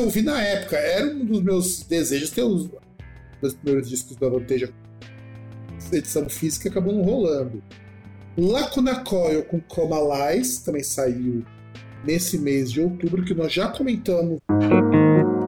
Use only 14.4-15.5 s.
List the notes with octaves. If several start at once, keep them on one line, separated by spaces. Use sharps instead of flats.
G#2
F#3 A#3
G#2 D#3
F#3